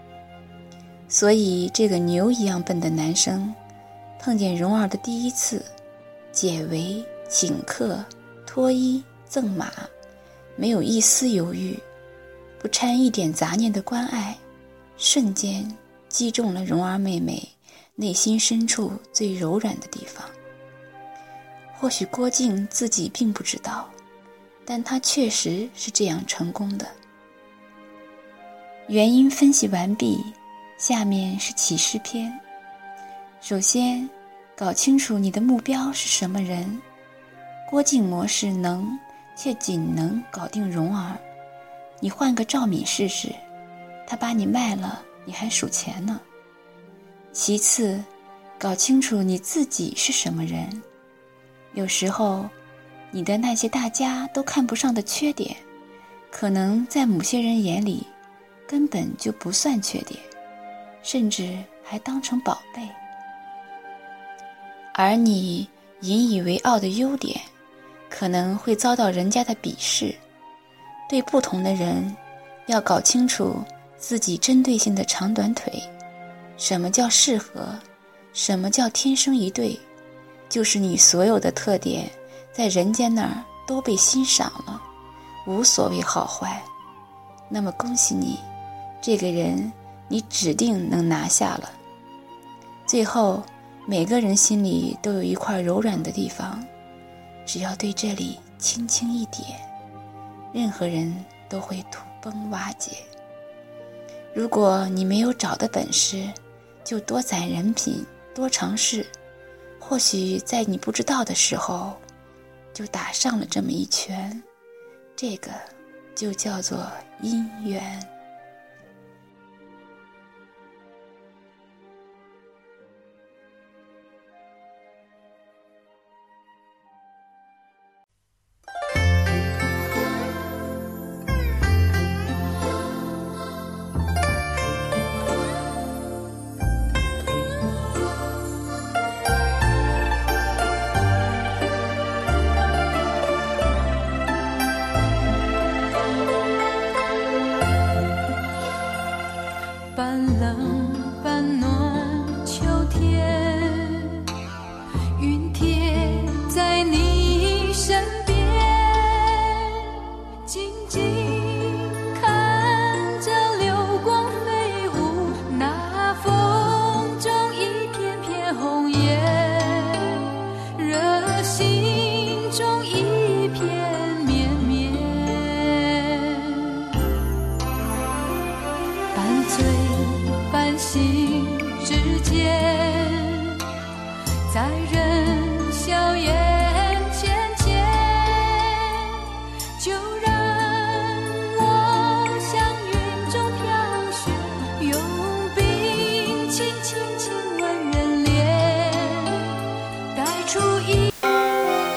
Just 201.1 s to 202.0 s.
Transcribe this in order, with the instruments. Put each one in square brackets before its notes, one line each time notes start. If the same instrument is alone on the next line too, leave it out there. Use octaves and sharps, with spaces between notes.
[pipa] C4 [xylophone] G4 F6 C#7 [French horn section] C5
[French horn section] F3 F4 [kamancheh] D#5 F#5